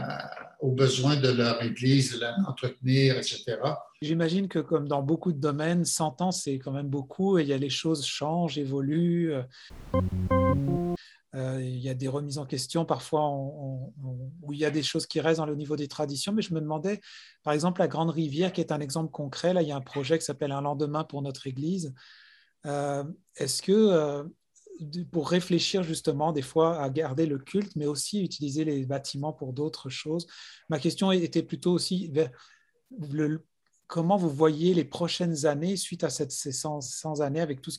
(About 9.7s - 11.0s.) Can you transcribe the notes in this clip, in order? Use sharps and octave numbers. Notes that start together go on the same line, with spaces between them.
F#2 C4 C5
F#2
F#2 C4 C5
C#3
F3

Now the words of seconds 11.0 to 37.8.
Euh, il y a des remises en question parfois où il y a des choses qui restent dans le niveau des traditions, mais je me demandais, par exemple, la Grande Rivière, qui est un exemple concret, là, il y a un projet qui s'appelle Un lendemain pour notre Église. Euh, est-ce que euh, pour réfléchir justement des fois à garder le culte, mais aussi utiliser les bâtiments pour d'autres choses. Ma question était plutôt aussi comment vous voyez les prochaines années suite à cette, ces 100, années avec tout ce